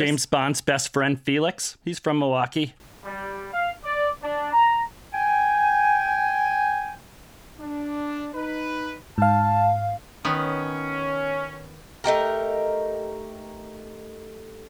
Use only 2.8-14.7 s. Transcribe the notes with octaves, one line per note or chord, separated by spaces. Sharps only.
G3
F5
D5
D4
A#5
G5 G#5
D4
D#4 B4
G#2 F5 A5
D#3 B3 C#4
A3 D#4 G4 A#4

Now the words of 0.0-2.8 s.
James Bond's best friend Felix. He's from Milwaukee.